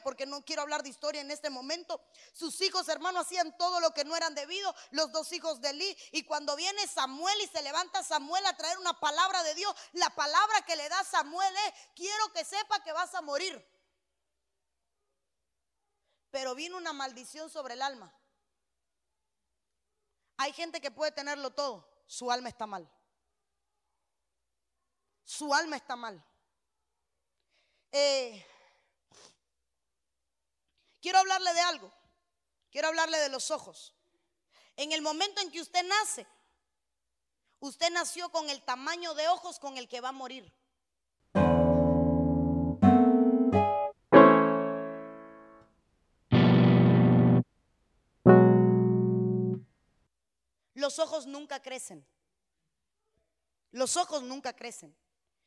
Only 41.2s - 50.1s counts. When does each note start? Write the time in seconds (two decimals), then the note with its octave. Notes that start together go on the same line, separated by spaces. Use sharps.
41.35 E2 D3 C#4 B4 C5 D5
42.82 A3 B3 C4 A4 A#4
43.52 G#4 D5 E5 G#5
44.12 E3 A3 C#4 E4 C5 C#5
46.32 B2 F3 G3 A#3 B3
48.26 B2 F#3 G#3 F#4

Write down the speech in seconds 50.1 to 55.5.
Los ojos nunca crecen. Los ojos nunca crecen.